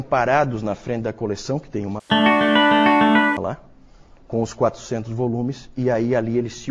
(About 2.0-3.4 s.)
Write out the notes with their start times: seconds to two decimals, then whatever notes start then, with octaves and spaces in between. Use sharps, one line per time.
2.11 A3 D4
2.26 F#4
2.41 A3
2.55 B4
2.71 A3
2.86 F#4
3.01 A3
3.15 B4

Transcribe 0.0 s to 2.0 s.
parados na frente da coleção, que tem uma